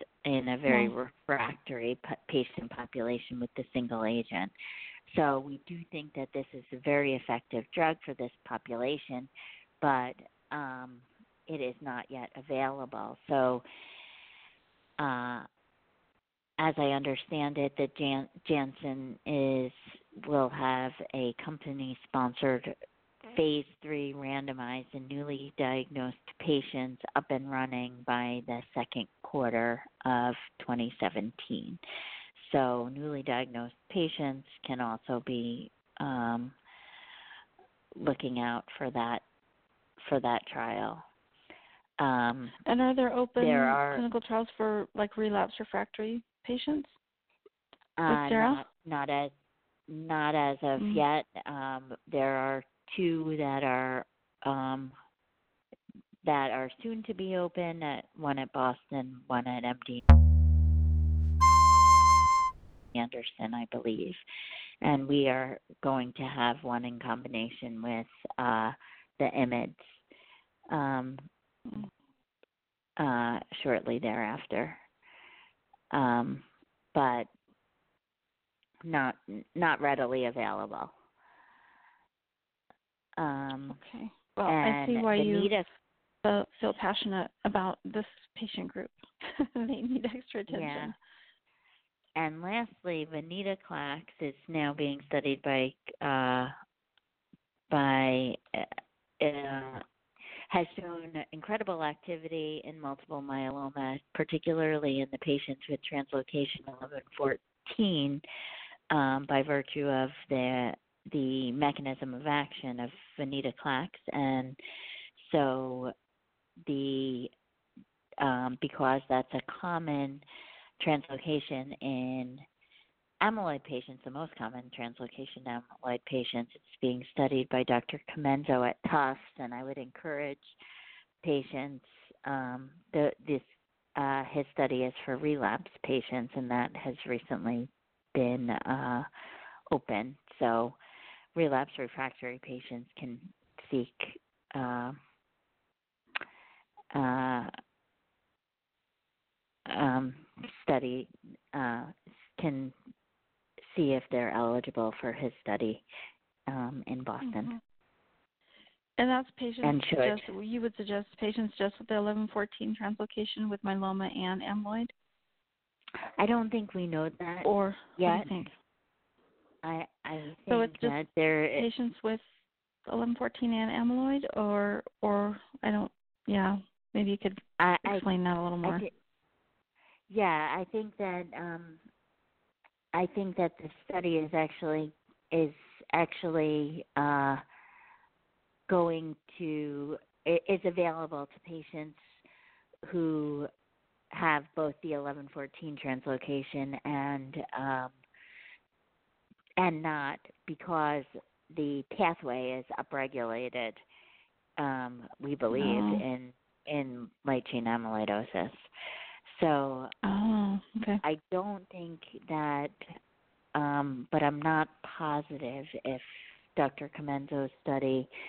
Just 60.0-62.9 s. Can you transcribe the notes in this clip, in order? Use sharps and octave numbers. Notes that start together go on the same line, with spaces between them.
D#2
C6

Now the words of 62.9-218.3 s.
Anderson, I believe. And we are going to have one in combination with uh, the IMIDs um, uh, shortly thereafter. Um, but not not readily available. Um, okay. Well, I see why you feel, feel passionate about this patient group. they need extra attention. Yeah. And lastly, venetoclax is now being studied by uh, by uh, uh, has shown incredible activity in multiple myeloma, particularly in the patients with translocation 1114, um, by virtue of the the mechanism of action of venetoclax, and so the um, because that's a common translocation in amyloid patients, the most common translocation in amyloid patients. It's being studied by Dr. Comenzo at Tufts, and I would encourage patients. Um, the, this uh, his study is for relapse patients, and that has recently been uh, open. So, relapse refractory patients can seek. Uh, uh, um, study uh, can see if they're eligible for his study um, in Boston. Mm-hmm. And that's patients and just you would suggest patients just with the 1114 translocation with myeloma and amyloid. I don't think we know that or yet. think? I I think so it's just that there patients with 1114 and amyloid, or or I don't. Yeah, maybe you could I, explain I, that a little more. I, yeah, I think that um, I think that the study is actually is actually uh, going to is available to patients who have both the 1114 translocation and um, and not because the pathway is upregulated. Um, we believe oh. in in light chain amyloidosis. So oh, okay. I don't think that, um, but I'm not positive if Dr. Comenzo's study